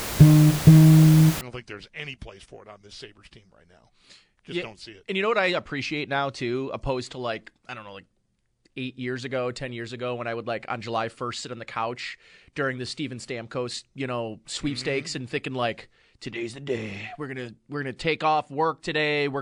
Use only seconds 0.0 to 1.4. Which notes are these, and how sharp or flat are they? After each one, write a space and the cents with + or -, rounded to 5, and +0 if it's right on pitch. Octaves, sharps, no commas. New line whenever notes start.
D#3 -35
D#3 +15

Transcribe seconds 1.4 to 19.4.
don't think there's any place for it on this Sabres team right now. Just yeah, don't see it. And you know what I appreciate now too, opposed to like I don't know, like eight years ago, ten years ago, when I would like on July first sit on the couch during the Steven Stamkos, you know, sweepstakes mm-hmm. and thinking like today's the day. We're gonna we're gonna take off work today. We're